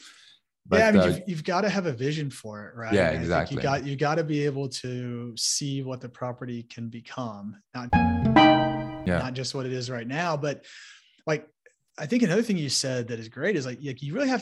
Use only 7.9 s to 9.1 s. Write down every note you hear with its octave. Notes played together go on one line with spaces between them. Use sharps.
F2 F3 A#3 G#5
C3 A3
D#4 G5 B5